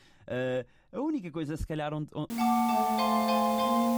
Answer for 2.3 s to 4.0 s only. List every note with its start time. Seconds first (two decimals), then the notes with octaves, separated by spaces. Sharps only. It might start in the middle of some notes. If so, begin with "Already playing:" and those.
Already playing: A#3
2.38 F#5 A5 D6
2.69 A3 F#5 A5 D6
2.98 C5 F5 G#5 C6
3.28 C5 F5 G#5 C6
3.58 A#3 C5 F5 G#5 C6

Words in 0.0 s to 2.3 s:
Eh, a única coisa, se calhar, onde,